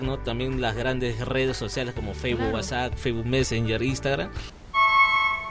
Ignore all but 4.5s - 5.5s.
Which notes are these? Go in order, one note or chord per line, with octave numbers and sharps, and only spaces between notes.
E5 A5 C6 C#6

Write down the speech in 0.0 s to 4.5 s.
¿no? También las grandes redes sociales como Facebook, Claro. WhatsApp, Facebook Messenger, Instagram,